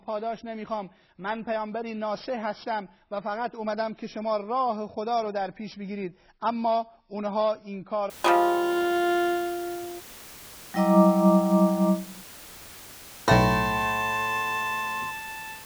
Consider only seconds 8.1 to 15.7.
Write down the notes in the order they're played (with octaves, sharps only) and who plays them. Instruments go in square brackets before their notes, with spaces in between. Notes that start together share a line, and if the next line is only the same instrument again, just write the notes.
[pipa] F3 G3 G#3 [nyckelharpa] F4
[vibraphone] F#3 G3 E4 D#5 A#5 D6
[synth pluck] B1 A#6 [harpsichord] A2 [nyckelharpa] A5 [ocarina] C6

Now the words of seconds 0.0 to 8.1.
پاداش نمی‌خوام. من پیامبری ناسه هستم و فقط اومدم که شما راه خدا رو در پیش بگیرید. اما اونها این کار